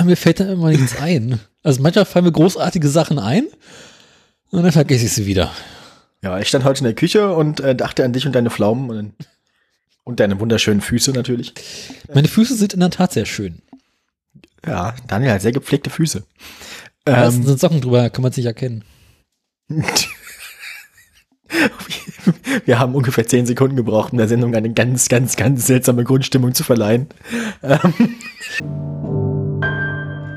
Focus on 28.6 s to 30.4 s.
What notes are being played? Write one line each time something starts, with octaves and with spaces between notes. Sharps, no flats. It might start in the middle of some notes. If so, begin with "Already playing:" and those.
Already playing: F#2 D3 G3 A#3
G#1 G2 D3 G3
G6